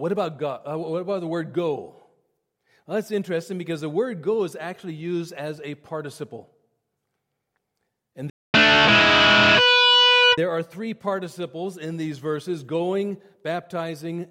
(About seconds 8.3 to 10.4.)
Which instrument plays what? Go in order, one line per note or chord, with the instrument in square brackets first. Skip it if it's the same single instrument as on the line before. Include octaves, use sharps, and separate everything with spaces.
[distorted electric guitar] A3 D4
G#3 E4
B4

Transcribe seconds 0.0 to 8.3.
what about God? Uh, what about the word go? Well, that's interesting because the word go is actually used as a participle. And